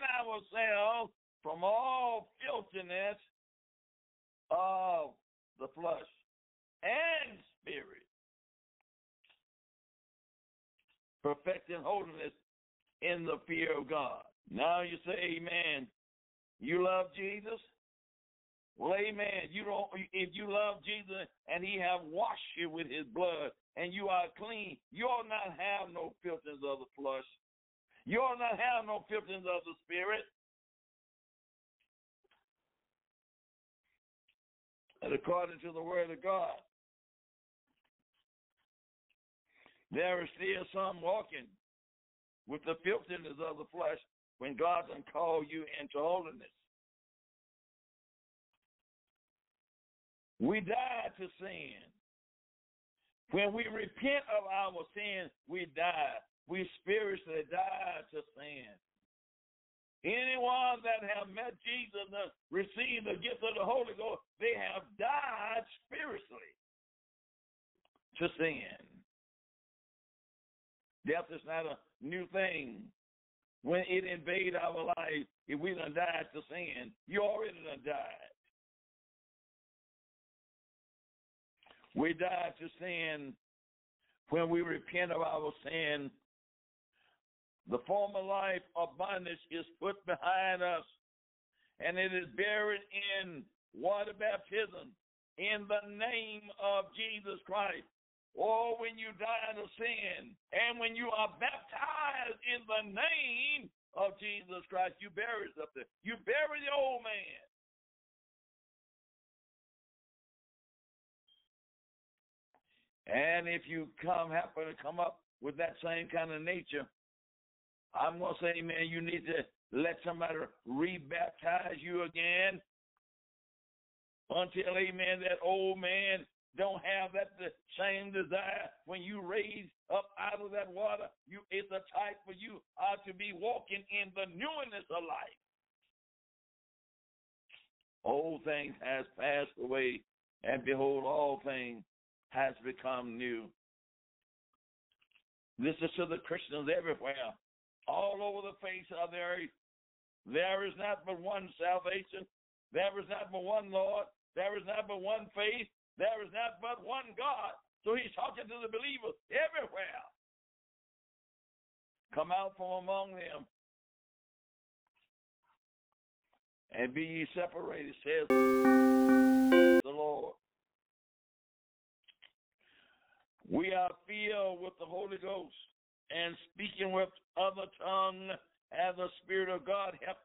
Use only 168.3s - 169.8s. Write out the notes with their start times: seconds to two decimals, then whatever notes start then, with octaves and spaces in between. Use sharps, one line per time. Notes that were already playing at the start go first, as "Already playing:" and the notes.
Already playing: C4 G4 C5
168.65 C4
169.09 C4
169.52 F4 C5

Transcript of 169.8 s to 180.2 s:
the Lord. We are filled with the Holy Ghost and speaking with other tongue as the Spirit of God help